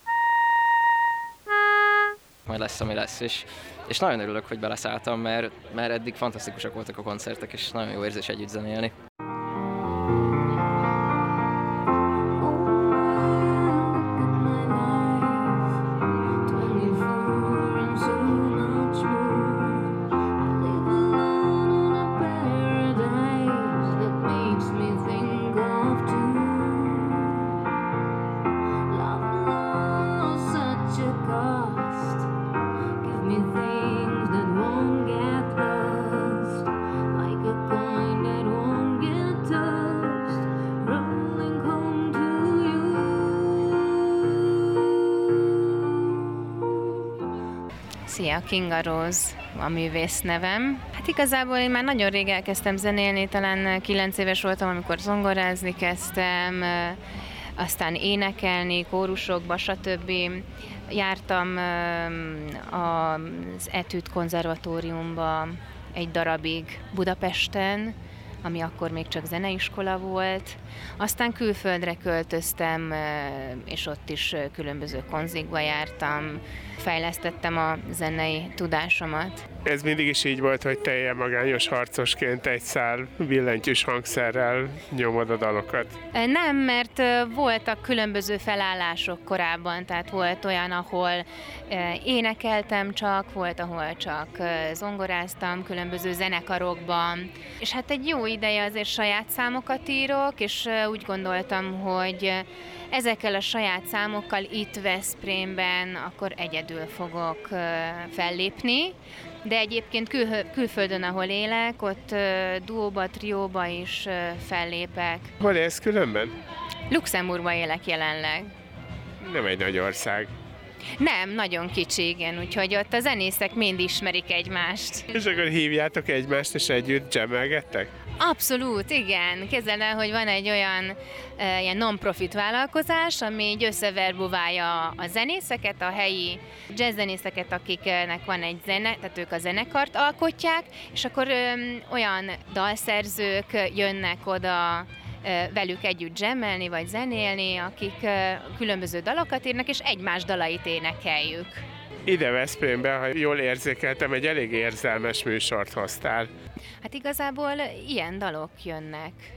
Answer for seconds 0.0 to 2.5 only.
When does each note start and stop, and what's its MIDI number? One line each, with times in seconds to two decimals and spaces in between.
0.08 1.32 82
1.49 2.08 68